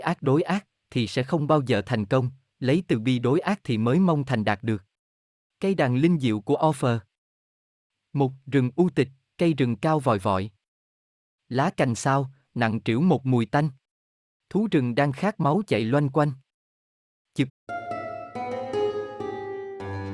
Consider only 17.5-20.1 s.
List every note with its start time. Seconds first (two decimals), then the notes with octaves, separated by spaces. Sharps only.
17.69 F5
17.91 E5
18.35 B3
18.51 C4
18.73 G#4
19.20 G4
19.80 G2